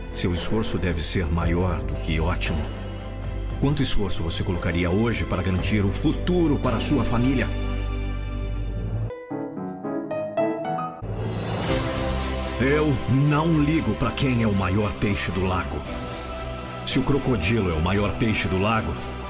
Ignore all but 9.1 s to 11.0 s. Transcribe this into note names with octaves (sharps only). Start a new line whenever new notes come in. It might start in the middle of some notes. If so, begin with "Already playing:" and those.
Already playing: B4
D#3 A3 C#4
F#2
D#3 G#3 C#4 E4
G#2 D#5
D#3 A3 E4 E5
E2 F#5
D#6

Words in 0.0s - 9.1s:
seu esforço deve ser maior do que ótimo. Quanto esforço você colocaria hoje para garantir o futuro para sua família?